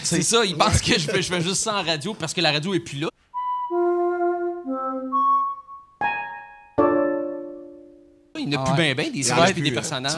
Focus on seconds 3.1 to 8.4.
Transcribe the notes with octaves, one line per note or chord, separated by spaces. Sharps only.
B5
F4
C4
C#6
G#5 A#5
D4 F4 A4 C#5 D5 A5